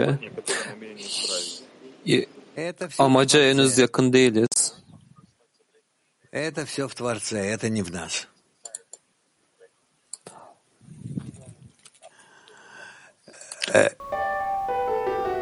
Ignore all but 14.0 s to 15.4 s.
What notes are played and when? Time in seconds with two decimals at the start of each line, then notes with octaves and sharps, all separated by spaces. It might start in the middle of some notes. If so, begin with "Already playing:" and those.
Already playing: C#5 C#6
14.12 D5 G5
14.40 G5
14.68 B4 G5
14.88 A4
14.96 B4
15.07 G4
15.24 F#4 E5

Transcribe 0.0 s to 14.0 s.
желание, которое мы намерены исправить? amaca henüz yakın değiliz. Это все в Творце, это не в нас. Э,